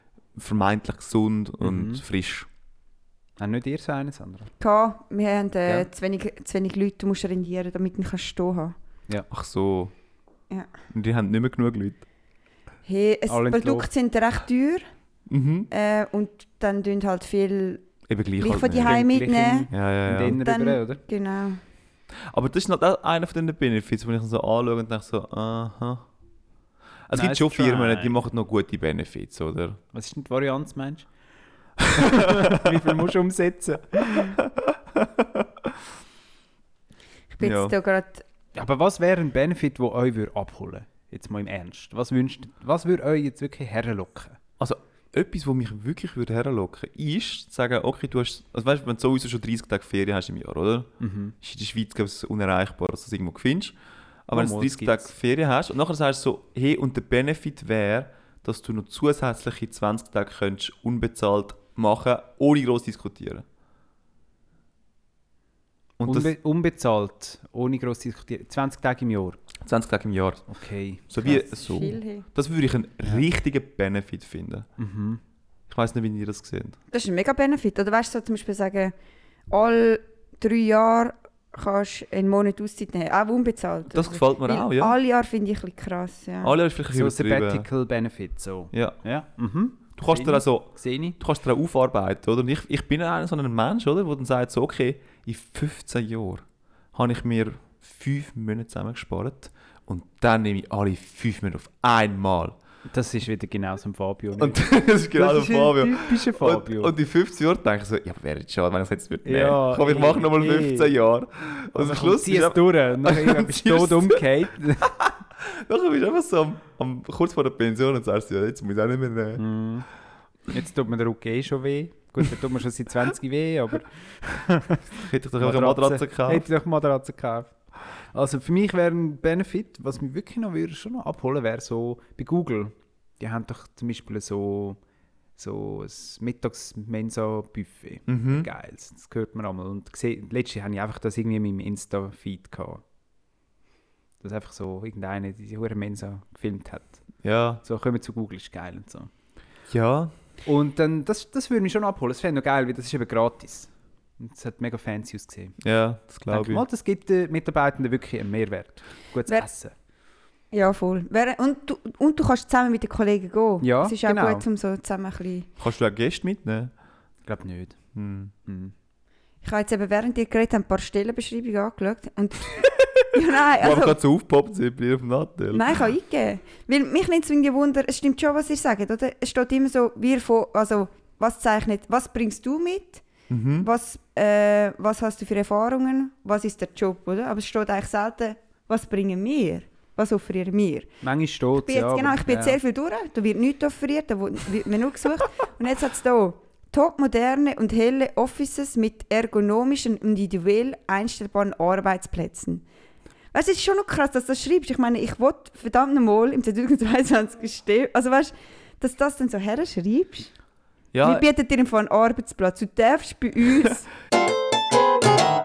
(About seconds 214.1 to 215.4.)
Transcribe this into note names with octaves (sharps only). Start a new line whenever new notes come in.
G3 F4 A4 F#5
C5
A5
B3 C4 G#4 B4 C5
E2 C3 G#4
D2 A2 D#3 C#5 E5 F#5